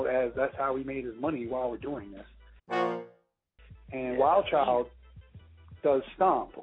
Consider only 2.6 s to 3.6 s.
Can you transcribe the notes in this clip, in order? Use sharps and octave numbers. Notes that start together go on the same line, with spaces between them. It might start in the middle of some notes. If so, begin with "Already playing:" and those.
A#2 F3 F#4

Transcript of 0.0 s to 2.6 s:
as that's how he made his money while we're doing this.